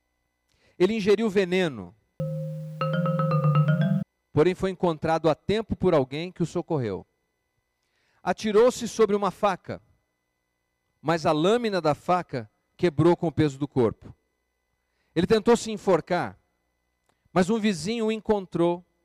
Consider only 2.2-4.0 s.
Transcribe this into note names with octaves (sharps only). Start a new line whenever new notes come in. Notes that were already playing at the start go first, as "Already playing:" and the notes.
Already playing: D#3
D#3
F3
D#3
D#3
D3
D3
D#3
F3
G3